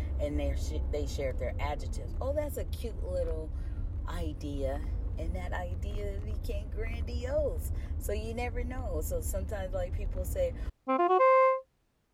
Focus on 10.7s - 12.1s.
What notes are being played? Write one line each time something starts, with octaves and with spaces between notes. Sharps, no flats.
C4
F4
F#4
C5